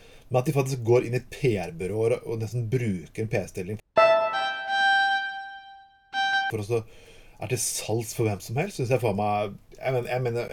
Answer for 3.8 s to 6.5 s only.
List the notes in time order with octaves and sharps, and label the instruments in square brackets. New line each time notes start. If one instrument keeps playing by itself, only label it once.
[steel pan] E5 [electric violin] A5
[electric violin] G5
G5
G5